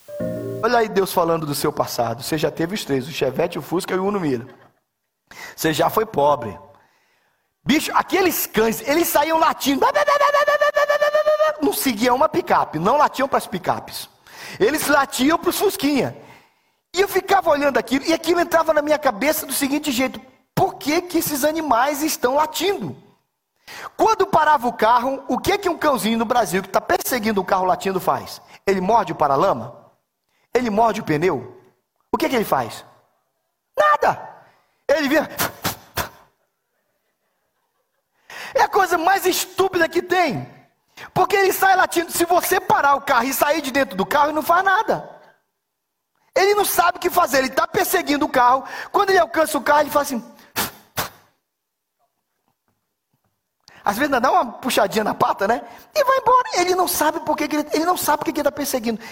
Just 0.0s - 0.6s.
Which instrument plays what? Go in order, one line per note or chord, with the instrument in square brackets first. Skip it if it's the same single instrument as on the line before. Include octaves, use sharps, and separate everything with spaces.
[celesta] D5
[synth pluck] A#2 F3 A#3 D4 [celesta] C5 D#5
[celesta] G4